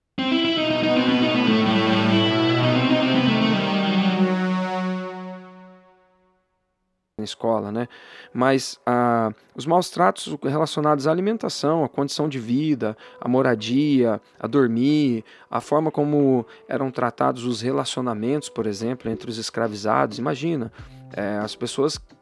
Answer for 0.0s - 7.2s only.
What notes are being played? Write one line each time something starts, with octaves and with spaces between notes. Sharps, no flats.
C4
E4
E4
B2 D#4
D#4
D#4
C4
A2 B3
D#4
B3
A3
G3
A3
G3
A3
G3
B2 E4
C3 D#4
C4
D#4
C4
D#3 B3
A3
A3
G3
F#3